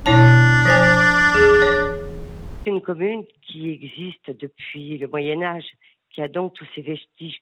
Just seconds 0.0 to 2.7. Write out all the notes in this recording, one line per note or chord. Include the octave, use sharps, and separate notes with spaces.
B2 D#3 D4 E4 C#5 A5
F3 C5 G#5
E2 G#4
C#5